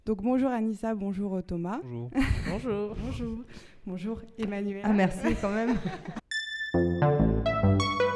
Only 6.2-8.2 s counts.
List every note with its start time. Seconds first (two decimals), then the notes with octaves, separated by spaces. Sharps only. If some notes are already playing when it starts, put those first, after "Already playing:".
6.31 A6
6.74 F2
7.02 D3
7.19 A1
7.46 E5
7.63 G2
7.80 C#6
8.00 B4